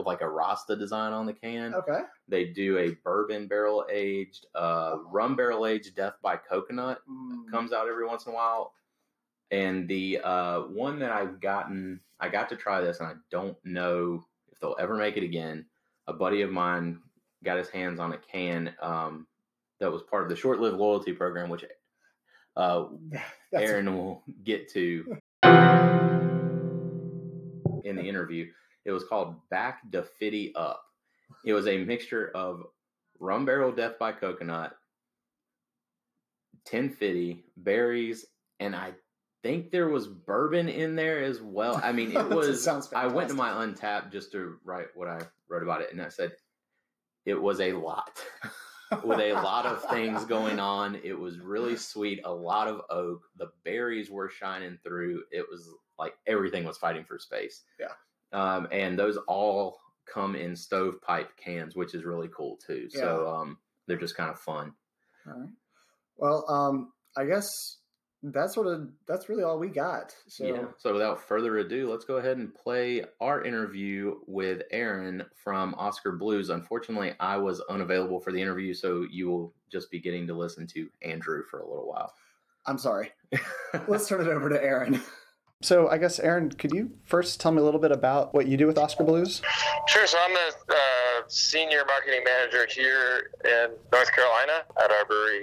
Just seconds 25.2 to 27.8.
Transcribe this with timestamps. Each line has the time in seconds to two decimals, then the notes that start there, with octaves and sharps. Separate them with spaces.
25.43 C3 E3 F3 C4 F4 F#5